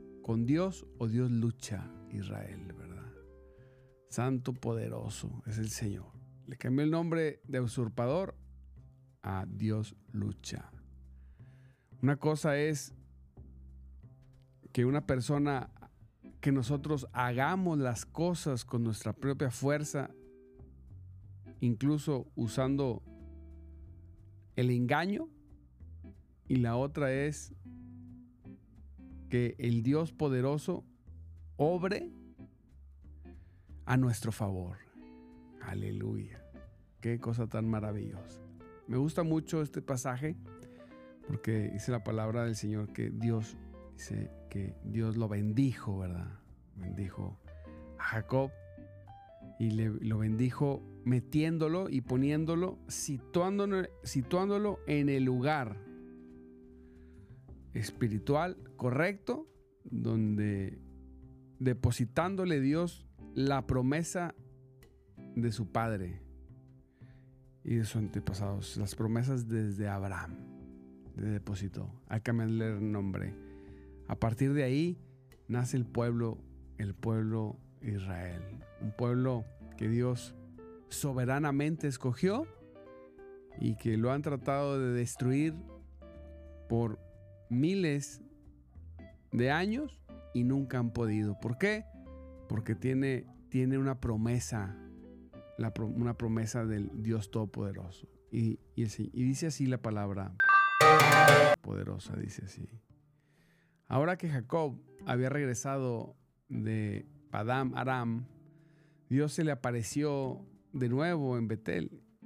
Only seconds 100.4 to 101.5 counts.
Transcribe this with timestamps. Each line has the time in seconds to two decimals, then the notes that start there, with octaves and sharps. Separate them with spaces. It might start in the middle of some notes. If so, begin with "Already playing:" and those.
Already playing: G6
100.49 D6
100.80 D#3 B6
101.00 D3
101.12 D#3 G6
101.28 D3